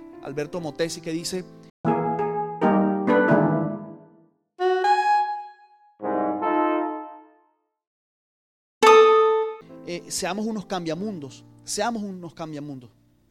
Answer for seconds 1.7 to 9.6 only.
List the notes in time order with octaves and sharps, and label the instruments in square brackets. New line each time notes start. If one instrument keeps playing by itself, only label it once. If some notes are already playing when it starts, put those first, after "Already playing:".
[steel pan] E3 A#3 G#4
G#4
G3 A#3 D#4 G4 A#4
B3 D4 A4 B4
D#3 E3 G#3 A#3 D4 E4
[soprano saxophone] F#4
G#5
[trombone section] C2 G#2
D#4 F4 A4
[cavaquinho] A4 D#6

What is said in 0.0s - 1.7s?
Alberto Motesi, que dice,